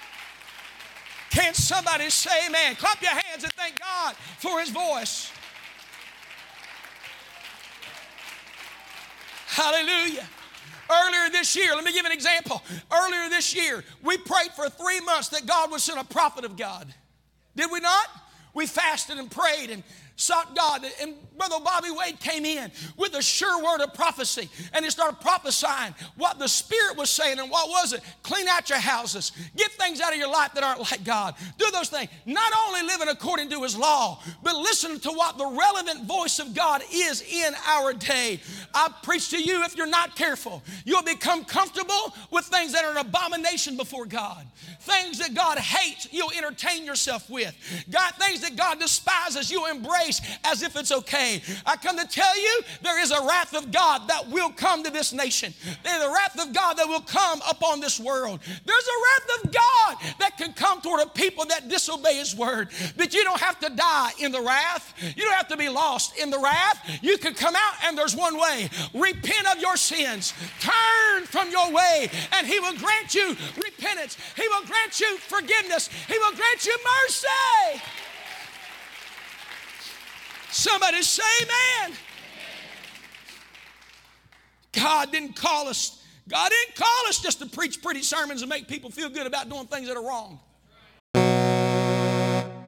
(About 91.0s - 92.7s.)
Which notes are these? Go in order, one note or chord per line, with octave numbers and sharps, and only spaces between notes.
B2 F#3